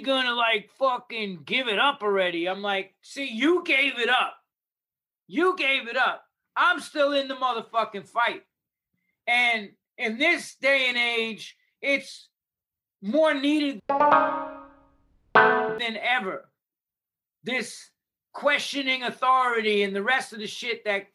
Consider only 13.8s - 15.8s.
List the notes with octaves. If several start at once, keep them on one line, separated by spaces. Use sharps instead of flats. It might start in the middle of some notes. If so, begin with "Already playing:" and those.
C#4
D4
C#4 D#4
A3 B3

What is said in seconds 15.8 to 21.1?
than ever. This questioning authority and the rest of the shit that